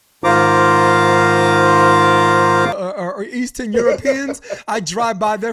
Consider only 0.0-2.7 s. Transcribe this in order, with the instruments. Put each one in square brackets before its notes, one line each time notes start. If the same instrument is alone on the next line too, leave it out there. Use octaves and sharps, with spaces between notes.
[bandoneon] G#2 D#3 F4 C5 A#5 D6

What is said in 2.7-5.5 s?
or, uh, or Eastern Europeans, I drive by their